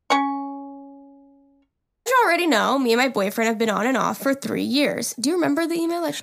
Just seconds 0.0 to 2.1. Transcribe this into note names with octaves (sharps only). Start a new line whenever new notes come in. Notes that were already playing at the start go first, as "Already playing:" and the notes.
C#4 C#6